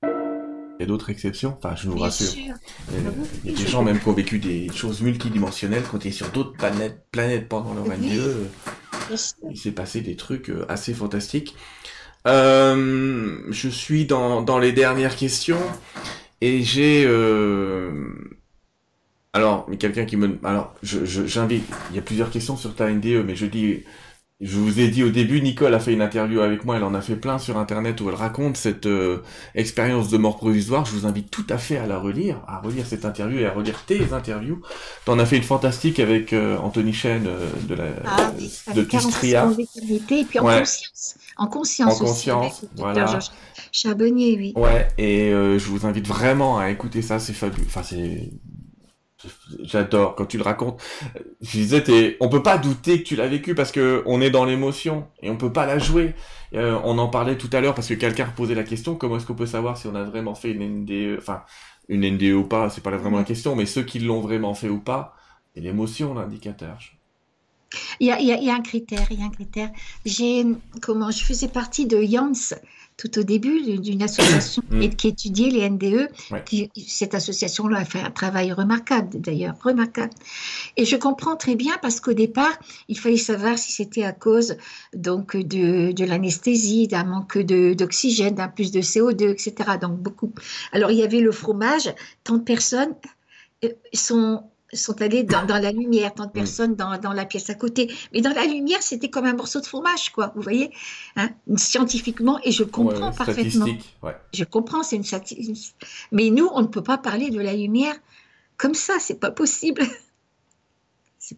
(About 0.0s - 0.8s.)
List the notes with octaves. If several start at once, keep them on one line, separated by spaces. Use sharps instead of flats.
D4 F4 A#4 E5